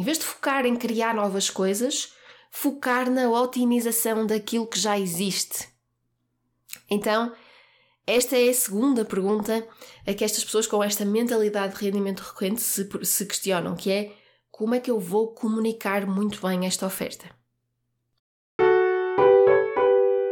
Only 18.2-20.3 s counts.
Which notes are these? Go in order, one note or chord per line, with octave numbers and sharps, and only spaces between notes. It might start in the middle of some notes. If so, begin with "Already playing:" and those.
F#4 A4
G4 B4
A4 C#5
G4 B4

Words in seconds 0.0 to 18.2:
vez de focar em criar novas coisas, focar na otimização daquilo que já existe. Então, esta é a segunda pergunta a que estas pessoas com esta mentalidade de rendimento recorrente se, se questionam, que é como é que eu vou comunicar muito bem esta oferta?